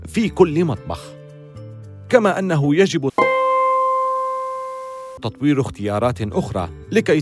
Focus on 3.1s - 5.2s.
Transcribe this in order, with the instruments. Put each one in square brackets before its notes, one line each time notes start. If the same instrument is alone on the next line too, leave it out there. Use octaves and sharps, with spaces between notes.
[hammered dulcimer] C5 C6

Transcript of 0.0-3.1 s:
في كل مطبخ. كما أنه يجب